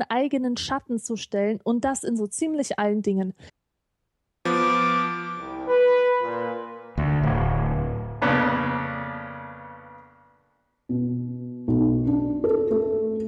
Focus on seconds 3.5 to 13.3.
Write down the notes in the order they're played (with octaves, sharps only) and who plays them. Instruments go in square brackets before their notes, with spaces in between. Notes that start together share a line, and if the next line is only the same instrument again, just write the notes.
[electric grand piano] F3 B3 [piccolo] D6
[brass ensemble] C2
B4
A#2
[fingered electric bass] D2
D1
[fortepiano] F2 A#2 C#3 B3 D4
[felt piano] B2
B1
D4
A4
A3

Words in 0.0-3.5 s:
eigenen Schatten zu stellen und das in so ziemlich allen Dingen.